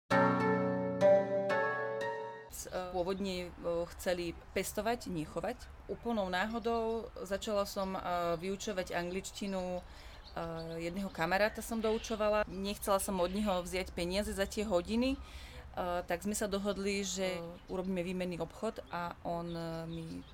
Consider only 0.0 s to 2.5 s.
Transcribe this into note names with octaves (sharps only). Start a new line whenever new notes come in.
F#2 B2 F#3 A4 G5 A#5
A4
G3
A4 C#5 E5 F#5 G#5
A#5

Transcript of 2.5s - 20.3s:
E, pôvodne chceli pestovať, nechovať. Úplnou náhodou začala som vyučovať angličtinu jedného kamaráta som doučovala. Nechcela som od neho vziať peniaze za tie hodiny, tak sme sa dohodli, že urobíme výmenný obchod a on mi